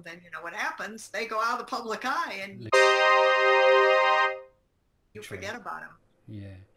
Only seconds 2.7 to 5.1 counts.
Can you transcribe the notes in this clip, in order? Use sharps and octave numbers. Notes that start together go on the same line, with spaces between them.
G4 C5 D#5 A#5 C6 D#6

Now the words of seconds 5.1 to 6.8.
you forget about them. Yeah.